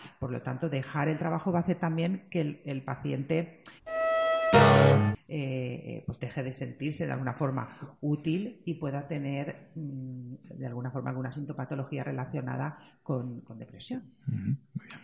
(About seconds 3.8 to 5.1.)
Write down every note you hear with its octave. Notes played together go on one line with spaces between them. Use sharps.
E5
C#2 G#2 A4 A#4 F5